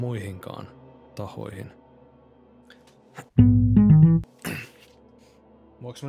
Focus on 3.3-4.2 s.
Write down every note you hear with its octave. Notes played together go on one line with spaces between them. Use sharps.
A#1 G#2 B3
G#3
D#3
E3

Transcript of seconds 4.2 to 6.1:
Voinko mä